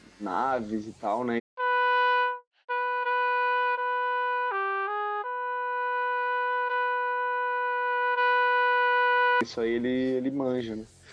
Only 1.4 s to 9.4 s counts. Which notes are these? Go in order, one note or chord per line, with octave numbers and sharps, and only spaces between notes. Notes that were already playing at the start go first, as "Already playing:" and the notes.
B4
B4
B4
B4
G4
G#4
B4
B4
B4